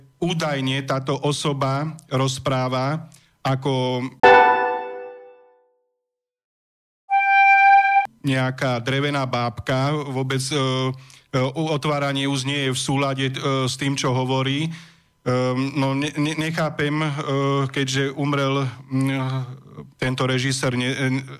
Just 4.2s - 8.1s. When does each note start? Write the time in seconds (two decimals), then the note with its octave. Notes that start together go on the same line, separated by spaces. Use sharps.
4.23 G4 B4 F#5 A5
7.09 G5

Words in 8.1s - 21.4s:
nejaká drevená bábka, vôbec e, e, otváranie už nie je v súlade s tým, čo hovorí. No ne, nechápem, keďže umrel tento režisér